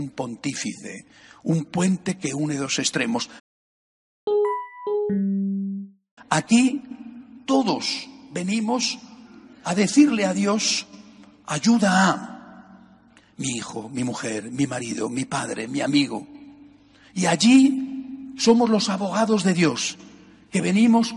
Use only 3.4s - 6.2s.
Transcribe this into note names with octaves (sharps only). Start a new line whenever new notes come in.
G#4
B5
G#4
G3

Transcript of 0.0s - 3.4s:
un pontífice, un puente que une dos extremos.